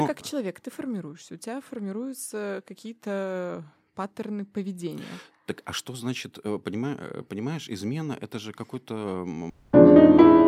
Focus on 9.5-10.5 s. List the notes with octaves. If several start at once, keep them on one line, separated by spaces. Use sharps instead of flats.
E2 C#3 F3 G#3 D4
D#4
E4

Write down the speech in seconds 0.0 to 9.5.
же как человек, ты формируешься. У тебя формируются какие-то паттерны поведения. Так, а что значит, э, понимаешь, э, понимаешь, измена это же какой-то